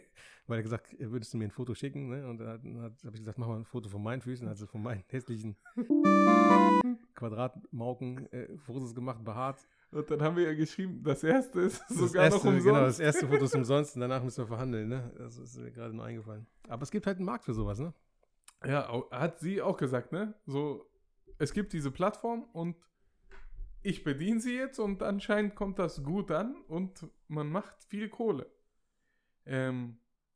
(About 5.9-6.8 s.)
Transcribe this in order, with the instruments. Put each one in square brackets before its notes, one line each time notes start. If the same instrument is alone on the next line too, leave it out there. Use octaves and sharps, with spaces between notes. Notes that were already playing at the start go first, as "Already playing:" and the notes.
Already playing: [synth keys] D4 E4
[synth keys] G3 [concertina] D5
[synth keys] A3 [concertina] F4
[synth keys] G3 [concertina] B4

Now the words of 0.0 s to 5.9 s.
Weil er gesagt, würdest du mir ein Foto schicken? Ne? Und dann habe ich gesagt, mach mal ein Foto von meinen Füßen. Also von meinen hässlichen